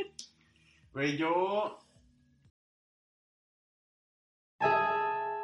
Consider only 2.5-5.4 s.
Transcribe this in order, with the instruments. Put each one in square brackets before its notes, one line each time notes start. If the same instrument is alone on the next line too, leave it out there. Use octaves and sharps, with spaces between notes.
[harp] G#4 E5 G#5 A5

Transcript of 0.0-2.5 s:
Güey, yo.